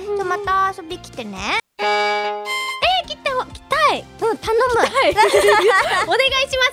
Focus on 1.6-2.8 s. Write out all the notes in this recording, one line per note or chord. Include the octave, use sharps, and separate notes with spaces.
G#3
C6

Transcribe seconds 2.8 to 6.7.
え来てほ来たい。うん頼む。お願いします。